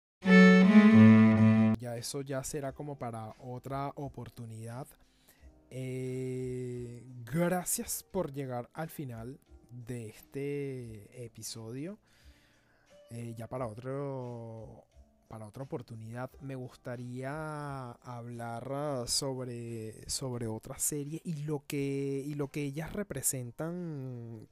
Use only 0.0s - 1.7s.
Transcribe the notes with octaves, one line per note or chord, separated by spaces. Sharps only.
F#3 A4
G#3 A3
A2
A2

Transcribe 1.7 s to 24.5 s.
ya eso ya será como para otra oportunidad. Eh, gracias por llegar al final de este episodio. Eh, ya para otro para otra oportunidad me gustaría hablar sobre, sobre otra serie y lo que y lo que ellas representan